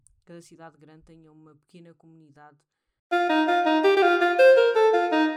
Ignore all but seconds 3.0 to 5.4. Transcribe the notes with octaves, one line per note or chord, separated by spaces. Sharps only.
F4
D#4
F4
D#4
G4
G4
F4
F4
C5
A#4
A4
F4
D#4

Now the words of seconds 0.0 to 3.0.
cada cidade grande tenha uma pequena comunidade